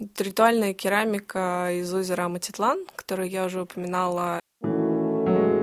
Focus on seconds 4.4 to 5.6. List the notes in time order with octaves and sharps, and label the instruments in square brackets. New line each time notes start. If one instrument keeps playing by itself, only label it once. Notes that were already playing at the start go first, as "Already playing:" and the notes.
[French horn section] D#3 A3 C#4 F#4 A4 [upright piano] E3
[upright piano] F#3
G#3